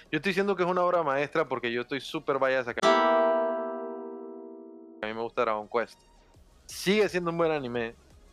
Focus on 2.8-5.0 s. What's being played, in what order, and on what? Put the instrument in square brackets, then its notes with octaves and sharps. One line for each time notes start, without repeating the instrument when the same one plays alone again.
[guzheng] A#3 B3 E4 G4 A4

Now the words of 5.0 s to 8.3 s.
a mí me gusta Dragon Quest. Sigue siendo un buen anime,